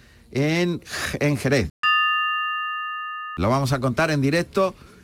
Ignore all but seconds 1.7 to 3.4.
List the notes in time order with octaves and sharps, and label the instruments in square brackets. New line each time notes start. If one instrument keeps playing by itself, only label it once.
[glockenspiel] D#6 A6 F7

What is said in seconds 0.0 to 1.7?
en, en Jerez?